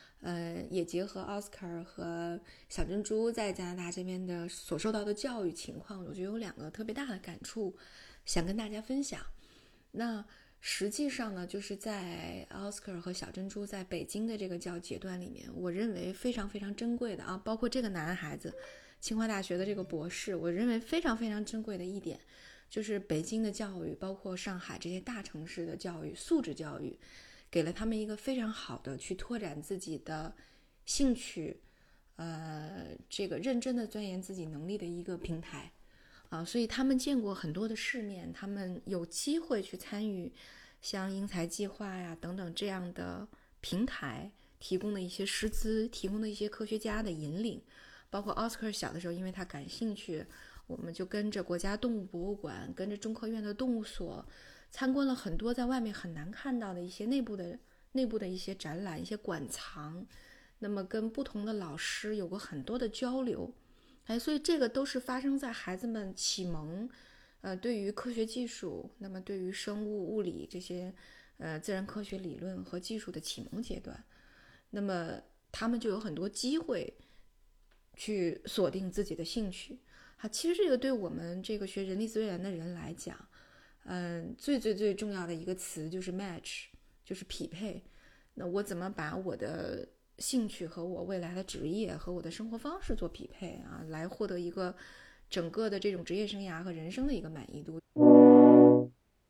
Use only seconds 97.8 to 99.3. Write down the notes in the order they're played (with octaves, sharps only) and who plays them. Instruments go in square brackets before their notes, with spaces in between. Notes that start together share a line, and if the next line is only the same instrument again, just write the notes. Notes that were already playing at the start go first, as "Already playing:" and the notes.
[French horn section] B2 D4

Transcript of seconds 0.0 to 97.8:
呃，也结合奥斯卡和小珍珠在加拿大这边的所受到的教育情况，我觉得有两个特别大的感触，想跟大家分享。那实际上呢，就是在奥斯卡和小珍珠在北京的这个教阶段里面，我认为非常非常珍贵的啊，包括这个男孩子，清华大学的这个博士，我认为非常非常珍贵的一点，就是北京的教育，包括上海这些大城市的教育，素质教育。给了他们一个非常好的去拓展自己的兴趣，呃，这个认真的钻研自己能力的一个平台，啊，所以他们见过很多的世面，他们有机会去参与像英才计划呀等等这样的平台提供的一些师资，提供的一些科学家的引领，包括奥斯卡小的时候，因为他感兴趣，我们就跟着国家动物博物馆，跟着中科院的动物所。参观了很多在外面很难看到的一些内部的内部的一些展览、一些馆藏，那么跟不同的老师有过很多的交流，哎，所以这个都是发生在孩子们启蒙，呃，对于科学技术，那么对于生物、物理这些呃自然科学理论和技术的启蒙阶段，那么他们就有很多机会去锁定自己的兴趣。好，其实这个对我们这个学人力资源的人来讲。嗯，最最最重要的一个词就是 match，就是匹配。那我怎么把我的兴趣和我未来的职业和我的生活方式做匹配啊，来获得一个整个的这种职业生涯和人生的一个满意度？